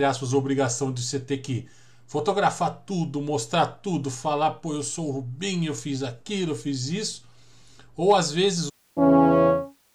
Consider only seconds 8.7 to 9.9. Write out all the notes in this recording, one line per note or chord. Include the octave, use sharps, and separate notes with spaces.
E2 C#3 E3 C#4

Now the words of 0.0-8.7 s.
aspas, obrigação de você ter que fotografar tudo, mostrar tudo, falar, pô, eu sou o Rubinho, eu fiz aquilo, eu fiz isso. Ou às vezes